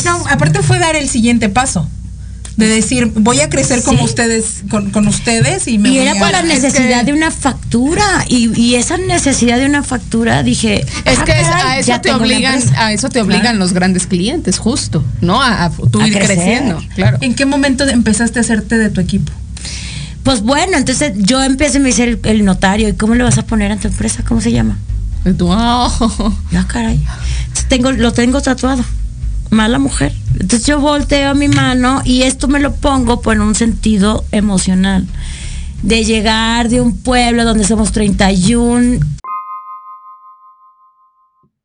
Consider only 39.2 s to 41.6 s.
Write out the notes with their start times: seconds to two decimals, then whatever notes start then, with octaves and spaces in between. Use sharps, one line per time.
39.24 C6 D#6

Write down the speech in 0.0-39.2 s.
No, aparte fue dar el siguiente paso. De decir, voy a crecer como Sí. ustedes, con, con ustedes y me Y voy era a- por la es necesidad que- de una factura. Y, y esa necesidad de una factura, dije. Es ah, que es- a eso ya te obligan, a eso te obligan Claro. los grandes clientes, justo, ¿no? A, a tú A ir crecer. creciendo, claro. ¿En qué momento empezaste a hacerte de tu equipo? Pues bueno, entonces yo empecé y me dice el, el notario, ¿y cómo le vas a poner a tu empresa? ¿Cómo se llama? Tú, oh. Ya, caray. Tengo, lo tengo tatuado. Mala mujer. Entonces yo volteo a mi mano y esto me lo pongo por un sentido emocional. De llegar de un pueblo donde somos 31